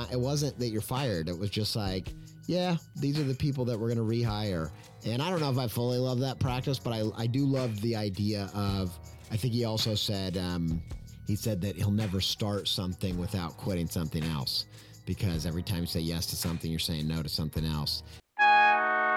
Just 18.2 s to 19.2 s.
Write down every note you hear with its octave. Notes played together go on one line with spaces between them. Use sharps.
A3 D#4 F#4 G#5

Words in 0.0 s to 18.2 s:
it wasn't that you're fired. It was just like, yeah, these are the people that we're going to rehire. And I don't know if I fully love that practice, but I, I do love the idea of I think he also said um, he said that he'll never start something without quitting something else because every time you say yes to something, you're saying no to something else.